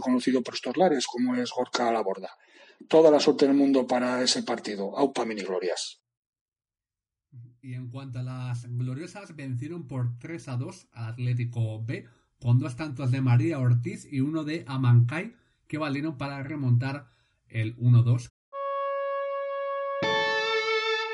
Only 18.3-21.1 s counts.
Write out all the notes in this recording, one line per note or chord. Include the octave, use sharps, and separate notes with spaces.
C#5
A4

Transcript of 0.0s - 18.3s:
conocido por estos lares, como es Gorka Laborda. Toda la suerte del mundo para ese partido. Aupa Mini Glorias. Y en cuanto a las gloriosas, vencieron por 3 a 2 al Atlético B, con dos tantos de María Ortiz y uno de Amancay, que valieron para remontar el 1-2